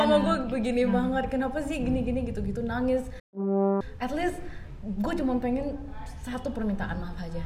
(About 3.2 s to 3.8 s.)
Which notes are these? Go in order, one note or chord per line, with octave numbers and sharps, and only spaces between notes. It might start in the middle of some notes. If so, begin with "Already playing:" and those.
G3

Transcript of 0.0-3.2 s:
mama gue begini banget. Kenapa sih gini gini gitu gitu nangis.